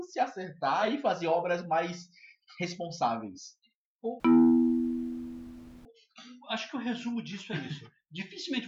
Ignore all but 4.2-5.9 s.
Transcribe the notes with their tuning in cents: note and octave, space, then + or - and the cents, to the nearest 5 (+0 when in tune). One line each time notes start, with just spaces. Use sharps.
B3 +0 E4 +0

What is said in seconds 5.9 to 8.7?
Acho que o resumo disso é isso. Dificilmente